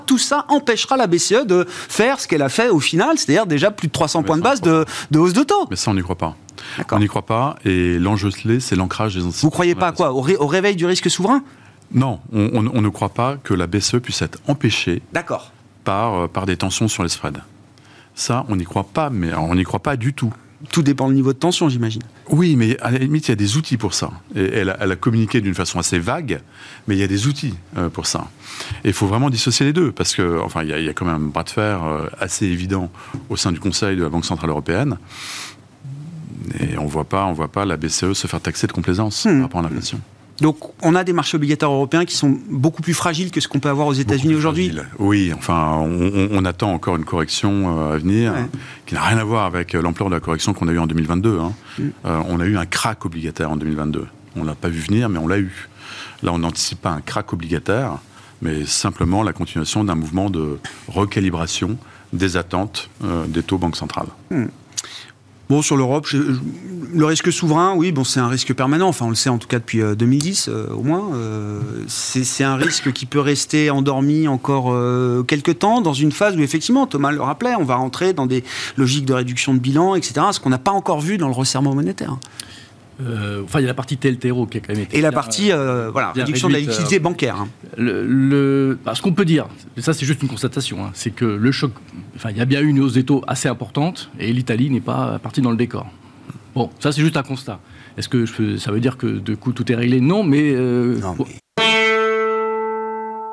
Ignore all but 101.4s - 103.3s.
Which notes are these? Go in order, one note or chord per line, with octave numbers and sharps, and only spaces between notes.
A3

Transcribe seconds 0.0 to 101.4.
Tout ça empêchera la BCE de faire ce qu'elle a fait au final, c'est-à-dire déjà plus de 300 points de base de, hausse de taux. Mais ça, on n'y croit pas. On n'y croit pas, et l'enjeu clé, c'est l'ancrage des institutions. Vous croyez pas à quoi au réveil du risque souverain? Non, on, ne croit pas que la BCE puisse être empêchée par, euh, par des tensions sur les spreads. Ça, on n'y croit pas, mais on n'y croit pas du tout. Tout dépend du niveau de tension, j'imagine. Oui, mais à la limite, il y a des outils pour ça. Et elle, a, communiqué d'une façon assez vague, mais il y a des outils euh, pour ça. Et il faut vraiment dissocier les deux, parce que, enfin, il y, a, quand même un bras de fer euh, assez évident au sein du Conseil de la Banque centrale européenne. Et on ne voit pas la BCE se faire taxer de complaisance hmm. par rapport à l'inflation. Donc on a des marchés obligataires européens qui sont beaucoup plus fragiles que ce qu'on peut avoir aux États-Unis aujourd'hui. Oui, enfin on, attend encore une correction euh, à venir qui n'a rien à voir avec euh, l'ampleur de la correction qu'on a eue en 2022. Hein. Mm. Euh, on a eu un crack obligataire en 2022. On l'a pas vu venir, mais on l'a eu. Là, on n'anticipe pas un crack obligataire, mais simplement la continuation d'un mouvement de recalibration des attentes des taux banque centrale. Mm. Bon, sur l'Europe, le risque souverain, oui, bon, c'est un risque permanent. Enfin, on le sait en tout cas depuis 2010, euh, euh, au moins. Euh, c'est un risque qui peut rester endormi encore quelques temps, dans une phase où, effectivement, Thomas le rappelait, on va rentrer dans des logiques de réduction de bilan, etc., ce qu'on n'a pas encore vu dans le resserrement monétaire. Euh, enfin, il y a la partie TLTRO qui a quand même été. Et la partie euh, voilà, réduction de la liquidité euh, bancaire. Hein. Le, bah, ce qu'on peut dire, ça c'est juste une constatation, hein, c'est que le choc. Enfin, il y a bien eu une hausse des taux assez importante et l'Italie n'est pas partie dans le décor. Bon, ça c'est juste un constat. Est-ce que ça veut dire que de coup tout est réglé? Non mais, non, mais...